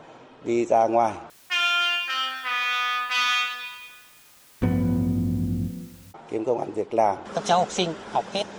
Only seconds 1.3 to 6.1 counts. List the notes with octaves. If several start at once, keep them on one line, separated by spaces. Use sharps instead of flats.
F4
C4
B3
B3
A1 G2 F3 B3